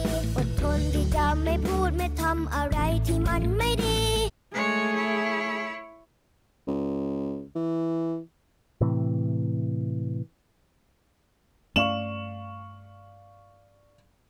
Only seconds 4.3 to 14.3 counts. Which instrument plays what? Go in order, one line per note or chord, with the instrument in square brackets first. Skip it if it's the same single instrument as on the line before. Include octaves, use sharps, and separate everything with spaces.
[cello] G#3 C#5 [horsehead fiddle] A3 G#4
[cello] E4 C#5
[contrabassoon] C#2
E3
[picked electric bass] A2 C3 E3
[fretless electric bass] G2 A3 C#4 [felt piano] D5 F5 C#6 [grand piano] E7 F#7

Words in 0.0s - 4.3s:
อดทนที่จะไม่พูดไม่ทำอะไรที่มันไม่ดี